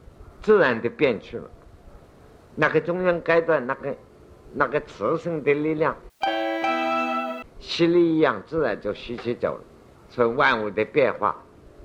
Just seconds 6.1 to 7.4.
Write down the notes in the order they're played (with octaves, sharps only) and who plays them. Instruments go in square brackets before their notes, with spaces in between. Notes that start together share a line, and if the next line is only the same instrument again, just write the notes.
[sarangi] E4 [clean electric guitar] C#5 G5
[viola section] B3 E5 [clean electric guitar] G5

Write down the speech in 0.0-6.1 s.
自然的变去了，那个中央阶段，那个那个磁性的力量